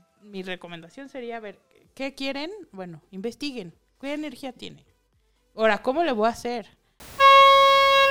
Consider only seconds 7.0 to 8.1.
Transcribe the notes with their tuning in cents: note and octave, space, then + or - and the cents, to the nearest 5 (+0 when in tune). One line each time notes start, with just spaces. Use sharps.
C#5 -20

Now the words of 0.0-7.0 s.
Mi recomendación sería ver qué quieren. Bueno, investiguen. ¿Qué energía tiene? Ahora, ¿cómo le voy a hacer?